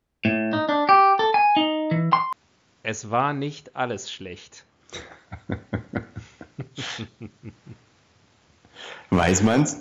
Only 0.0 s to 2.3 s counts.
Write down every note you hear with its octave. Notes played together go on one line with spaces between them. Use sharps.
A2
D#4
D4
G4
A4
G#5
D#4
E3
C6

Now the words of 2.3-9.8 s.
Es war nicht alles schlecht. Weiß man's?